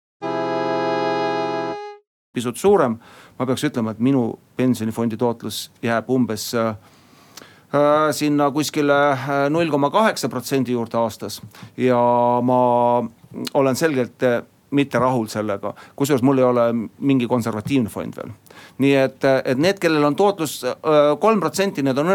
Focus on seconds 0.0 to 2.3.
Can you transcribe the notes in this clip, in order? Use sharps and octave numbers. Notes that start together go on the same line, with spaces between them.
C3 F3 E4 G#4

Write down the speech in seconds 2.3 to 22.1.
pisut suurem. ma peaks ütlema, et minu pensionifondi tootlus jääb umbes sinna kuskile null koma kaheksa protsendi juurde aastas ja ma olen selgelt mitte rahul sellega. kusjuures mul ei ole mingi konservatiivne fond veel. nii et, et need, kellel on tootlus kolm protsenti, need on